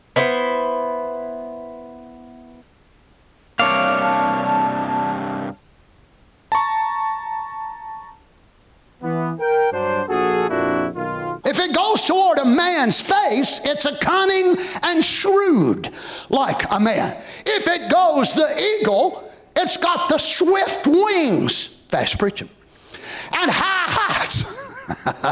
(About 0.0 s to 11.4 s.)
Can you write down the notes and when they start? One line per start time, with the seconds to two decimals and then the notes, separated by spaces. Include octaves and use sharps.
0.16 B3 E4 C5
3.59 G2 C3 A#3 D4 C#5 F5 A5
6.52 A5 A#5 C#6
9.02 E3 B3
9.39 A#4 G5
9.72 G2 F#3 D4 C5
10.09 A#1 F#4 G#4 A4
10.50 A#1 F2 A#3 D4 E4 F#4
10.95 B1 D#3 F4